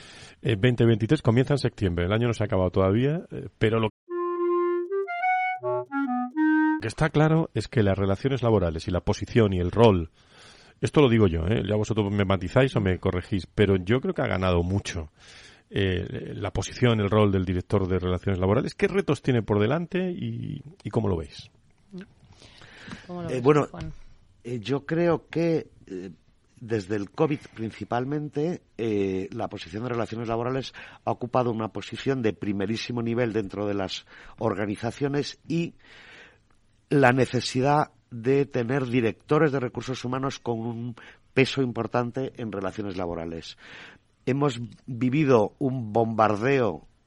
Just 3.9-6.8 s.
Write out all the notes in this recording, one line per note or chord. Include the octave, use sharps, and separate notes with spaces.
F4
F4
G4
F5
F#5
B2
C#4
B3
D#4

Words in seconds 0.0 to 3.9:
2023 eh, comienza en septiembre, el año no se ha acabado todavía, eh, pero lo